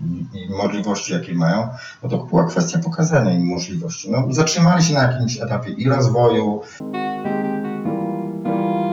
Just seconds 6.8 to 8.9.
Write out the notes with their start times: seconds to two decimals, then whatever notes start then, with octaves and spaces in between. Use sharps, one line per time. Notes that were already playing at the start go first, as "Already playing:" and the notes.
Already playing: D#3 G#3 C4
6.94 F#4
7.24 D#3 G#3 C4 G4
7.44 G4
7.64 F#4
7.85 E3 G3 A#3 F4
8.45 E3 G3 A#3 F4